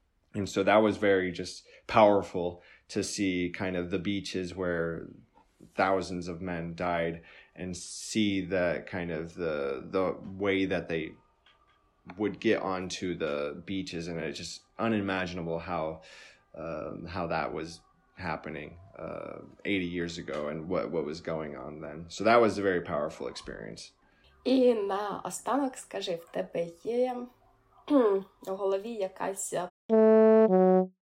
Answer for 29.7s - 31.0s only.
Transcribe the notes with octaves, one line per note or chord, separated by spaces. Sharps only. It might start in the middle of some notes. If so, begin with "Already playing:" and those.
A3
F#3